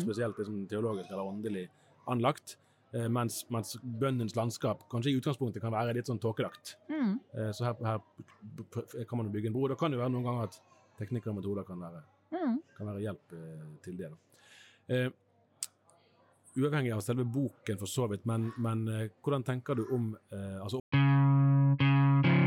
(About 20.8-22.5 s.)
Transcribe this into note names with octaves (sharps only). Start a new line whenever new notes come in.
C#3
C#3
C#3 F3